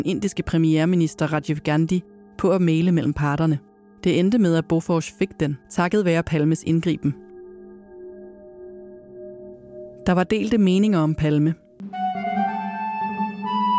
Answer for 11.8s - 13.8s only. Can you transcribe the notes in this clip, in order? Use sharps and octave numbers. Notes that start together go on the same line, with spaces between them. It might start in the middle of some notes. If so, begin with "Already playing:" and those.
Already playing: G3
F#5
G3 F5
G#3 F#5
G3 G5
A5
G3
G#3
G3
G#3 B5